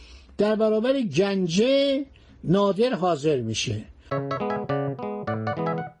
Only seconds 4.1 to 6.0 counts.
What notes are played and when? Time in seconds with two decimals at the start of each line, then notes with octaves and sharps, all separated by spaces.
4.11 C#3 C#5 E5
4.31 C#5 E5
4.40 G#3 B3
4.50 E5 G#5
4.69 C#3 D5 F#5
4.99 G#3 B3
5.27 A2 D5 F#5
5.47 D5 F#5
5.57 E3 G#3 B3
5.66 E5 G#5
5.78 F#5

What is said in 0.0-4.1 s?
در برابر گنجه نادر حاضر میشه.